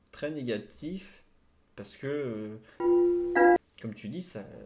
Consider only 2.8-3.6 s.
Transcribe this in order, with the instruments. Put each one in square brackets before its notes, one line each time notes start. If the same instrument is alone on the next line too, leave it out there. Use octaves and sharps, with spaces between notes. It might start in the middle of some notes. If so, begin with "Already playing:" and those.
Already playing: [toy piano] F4 B4 G5 B5
D4 F4 B4 F5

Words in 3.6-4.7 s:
comme tu dis, ça